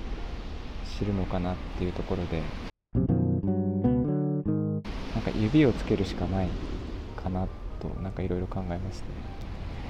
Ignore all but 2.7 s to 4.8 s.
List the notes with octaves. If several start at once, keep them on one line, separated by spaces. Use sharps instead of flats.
A#1 F#2 C3
F#2 B2 D#3 F3
G2 F#3
C#2 B2 B3
D3 F#3
G#2 D#3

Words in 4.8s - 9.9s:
なんか指をつけるしかないかなとなんかいろいろ考えまして。